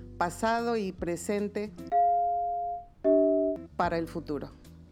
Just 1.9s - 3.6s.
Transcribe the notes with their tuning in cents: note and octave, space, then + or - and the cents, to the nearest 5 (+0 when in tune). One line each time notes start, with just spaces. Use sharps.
G#4 +0 F5 +0
D4 +0 G4 -20 E5 -40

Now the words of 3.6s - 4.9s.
para el futuro.